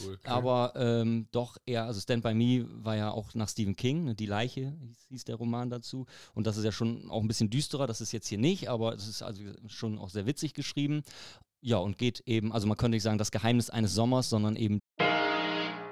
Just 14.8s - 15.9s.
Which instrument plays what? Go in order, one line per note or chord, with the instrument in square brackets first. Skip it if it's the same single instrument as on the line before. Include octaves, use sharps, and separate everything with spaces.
[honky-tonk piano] A#1 [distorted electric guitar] G#3 [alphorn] D#4 [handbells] A#4 F5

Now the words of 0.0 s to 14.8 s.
Aber ähm, doch eher, also Stand by Me war ja auch nach Stephen King, ne, Die Leiche hieß, hieß der Roman dazu. Und das ist ja schon auch ein bisschen düsterer, das ist jetzt hier nicht, aber es ist also schon auch sehr witzig geschrieben. Ja, und geht eben, also man könnte nicht sagen, das Geheimnis eines Sommers, sondern eben